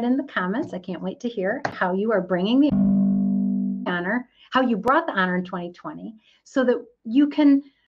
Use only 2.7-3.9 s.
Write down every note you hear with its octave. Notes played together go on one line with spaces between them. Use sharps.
G3 B3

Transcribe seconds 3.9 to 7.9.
honor, how you brought the honor in 2020 so that you can